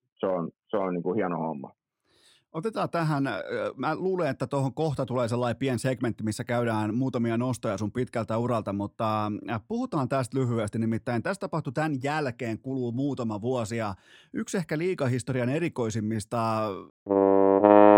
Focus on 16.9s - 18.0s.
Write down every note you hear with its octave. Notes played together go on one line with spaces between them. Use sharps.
G2
G#2